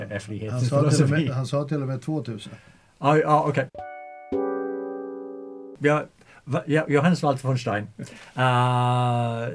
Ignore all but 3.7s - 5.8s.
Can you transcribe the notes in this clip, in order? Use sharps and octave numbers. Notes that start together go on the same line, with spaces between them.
D5 F#5
C#4 G4 G#4 B4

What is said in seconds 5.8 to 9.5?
Okay. Ja, Johannes Walter von Stein uh,